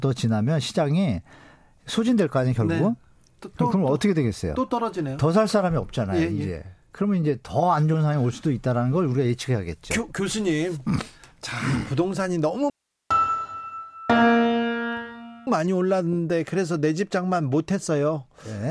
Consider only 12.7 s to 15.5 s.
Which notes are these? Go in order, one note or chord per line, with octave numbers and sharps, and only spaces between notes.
E6
A#3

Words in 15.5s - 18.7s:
많이 올랐는데 그래서 내집 장만 못 했어요. 네.